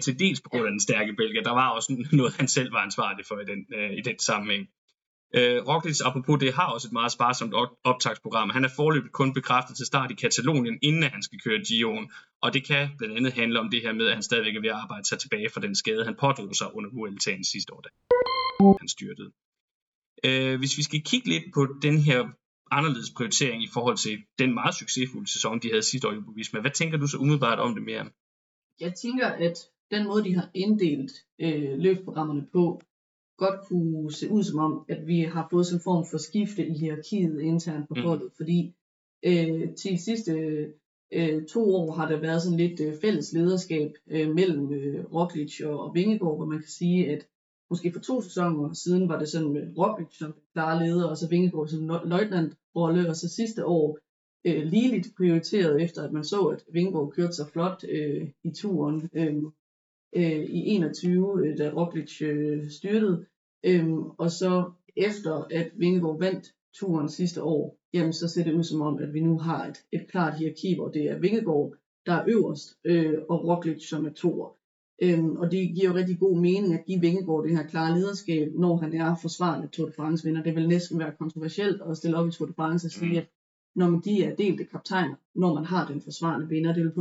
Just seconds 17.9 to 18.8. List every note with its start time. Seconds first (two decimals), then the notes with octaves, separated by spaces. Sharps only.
18.11 B4
18.26 C6
18.60 G3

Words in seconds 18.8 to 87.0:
han styrtede. Øh, hvis vi skal kigge lidt på den her anderledes prioritering i forhold til den meget succesfulde sæson, de havde sidste år i Visma. Hvad tænker du så umiddelbart om det mere? Jeg tænker, at den måde, de har inddelt øh, løbsprogrammerne på, godt kunne se ud som om, at vi har fået sådan en form for skifte i hierarkiet internt på holdet, mm. fordi øh, til de sidste øh, to år har der været sådan lidt øh, fælles lederskab øh, mellem øh, Roglic og, og Vingegaard, hvor man kan sige, at måske for to sæsoner siden var det sådan med Roglic som klare leder, og så Vingegaard som løjtnant-rolle, og så sidste år øh, ligeligt prioriteret efter, at man så, at Vingegaard kørte sig flot øh, i turen. Øh, øh, i 21, øh, da Roglic øh, styrtede. Øhm, og så efter at Vingegaard vandt turen sidste år, jamen så ser det ud som om, at vi nu har et, et klart hierarki, hvor det er Vingegaard, der er øverst, øh, og Roglic som er toer. Øhm, og det giver jo rigtig god mening at give Vingegaard det her klare lederskab, når han er forsvarende Tour de France vinder. Det vil næsten være kontroversielt at stille op i Tour de France og sige, mm. at når man de er delte kaptajner, når man har den forsvarende vinder, det vil på